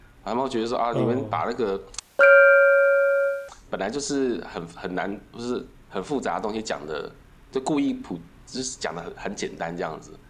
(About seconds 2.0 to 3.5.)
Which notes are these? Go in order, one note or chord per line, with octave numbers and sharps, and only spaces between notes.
C#5 F6 G6 D7